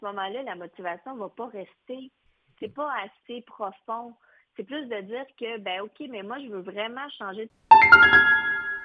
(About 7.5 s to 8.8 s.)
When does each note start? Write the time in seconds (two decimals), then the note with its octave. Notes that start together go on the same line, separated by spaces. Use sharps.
7.71 A5
7.82 C7
7.92 F6
8.03 G#6
8.13 G#6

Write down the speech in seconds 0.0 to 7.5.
ce moment-là, la motivation ne va pas rester. C'est pas assez profond. C'est plus de dire que, ben OK, mais moi, je veux vraiment changer